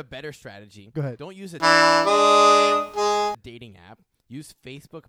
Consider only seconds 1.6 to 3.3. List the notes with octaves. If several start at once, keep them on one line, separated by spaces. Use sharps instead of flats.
E3 D4
G#3 D4 D#6
G#3 G#4